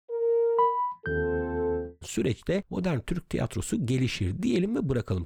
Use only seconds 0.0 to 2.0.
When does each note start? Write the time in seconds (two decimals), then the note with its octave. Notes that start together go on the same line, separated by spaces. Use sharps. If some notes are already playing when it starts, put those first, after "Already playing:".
0.10 A#4
0.59 B5
1.06 D#2 F3 C4 A4 G6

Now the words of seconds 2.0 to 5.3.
süreçte modern Türk tiyatrosu gelişir diyelim ve bırakalım.